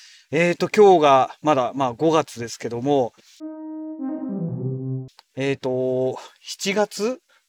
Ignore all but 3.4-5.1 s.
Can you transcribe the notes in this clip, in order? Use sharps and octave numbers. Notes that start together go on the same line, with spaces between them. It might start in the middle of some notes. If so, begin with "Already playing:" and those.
Already playing: D#4
C4
D#4
C4
G3
E3
B2
C3
C3